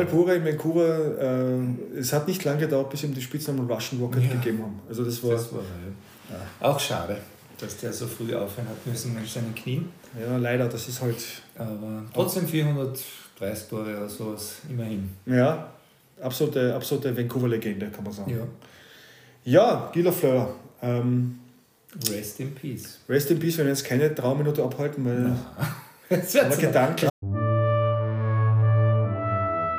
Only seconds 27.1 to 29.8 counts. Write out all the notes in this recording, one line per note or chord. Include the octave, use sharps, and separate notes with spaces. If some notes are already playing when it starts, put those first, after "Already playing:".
G2
A2 D5
C#5
D5
G2 E5
A2
G2
E2